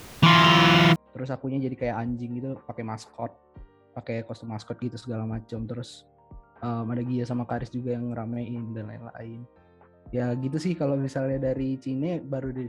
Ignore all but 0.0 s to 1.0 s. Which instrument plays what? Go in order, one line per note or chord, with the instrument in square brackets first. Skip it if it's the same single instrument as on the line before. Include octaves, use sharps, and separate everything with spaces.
[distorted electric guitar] E3 F4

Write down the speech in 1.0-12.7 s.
Terus akunya jadi kayak anjing gitu, pakai maskot, pakai kostum maskot gitu segala macam. Terus um, ada Gia sama Karis juga yang ngeramein dan lain-lain. Ya gitu sih kalau misalnya dari Cine baru dari